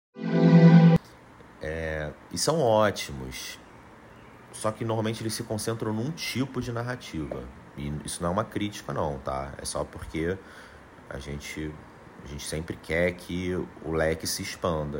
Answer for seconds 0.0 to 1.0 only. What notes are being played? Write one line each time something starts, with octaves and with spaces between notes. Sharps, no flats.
E3 F3 A3 C4 G4 B4